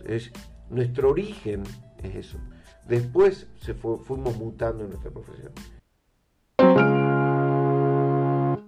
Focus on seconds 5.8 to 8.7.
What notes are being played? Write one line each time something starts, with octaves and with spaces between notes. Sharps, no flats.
F#3 C4
C#3 G#3 F4 F6 D7